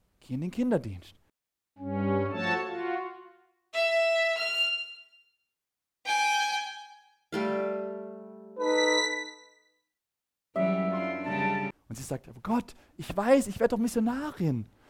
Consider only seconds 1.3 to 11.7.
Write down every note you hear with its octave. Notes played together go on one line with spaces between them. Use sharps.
G2 C#4
F3 A3 F#4 A4 C#5 A5
F4 F#4
E5
F6
G5 G#5
G3 A3 F5
D#4 A4 B4 B6
F#2 E3 F#3 G3 E5
D4 E4 F4 C6
C#3 G3 A5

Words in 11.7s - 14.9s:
Und sie sagt, aber Gott, ich weiß, ich werde doch Missionarin.